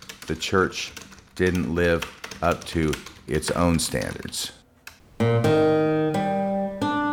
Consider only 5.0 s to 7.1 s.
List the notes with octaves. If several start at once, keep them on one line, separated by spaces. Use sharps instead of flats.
A#2
D#3
G3
D4